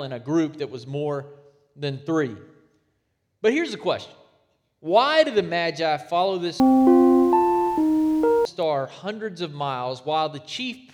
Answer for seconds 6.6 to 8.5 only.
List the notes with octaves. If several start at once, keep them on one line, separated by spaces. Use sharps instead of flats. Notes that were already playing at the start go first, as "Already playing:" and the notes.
Already playing: C4
F4
A5
D#4
A#4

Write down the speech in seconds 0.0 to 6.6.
in a group that was more than three. But here's the question Why do the Magi follow this